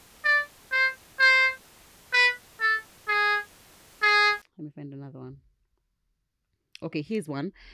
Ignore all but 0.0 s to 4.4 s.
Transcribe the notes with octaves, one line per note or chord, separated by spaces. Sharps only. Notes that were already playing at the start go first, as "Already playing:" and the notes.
D5
C5
C5
B4
A4
G#4
G#4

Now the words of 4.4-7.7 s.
Let me find another one. Okay, here's one.